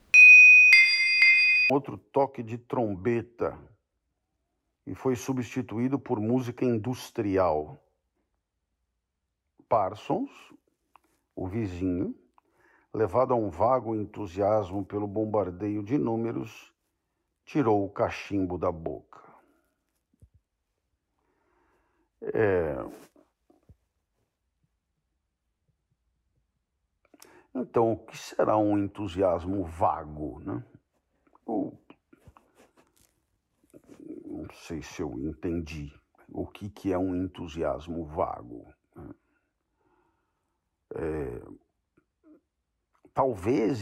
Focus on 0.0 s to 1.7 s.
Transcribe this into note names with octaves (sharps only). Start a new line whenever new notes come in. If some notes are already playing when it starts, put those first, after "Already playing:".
D#7
C7
C7